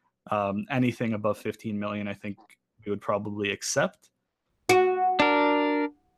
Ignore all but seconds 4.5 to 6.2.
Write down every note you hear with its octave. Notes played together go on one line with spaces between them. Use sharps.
F#4
D4 A#4